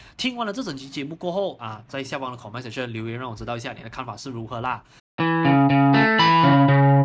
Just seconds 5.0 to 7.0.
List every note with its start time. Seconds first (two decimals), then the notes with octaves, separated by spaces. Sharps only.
5.20 E3
5.45 C#3
5.70 C#3
5.94 A3
6.19 E3 B5
6.43 C#3
6.68 C#3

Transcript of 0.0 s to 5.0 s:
听完了这整期节目过后啊，在下方的 comment section 留言让我知道一下你的看法是如何啦。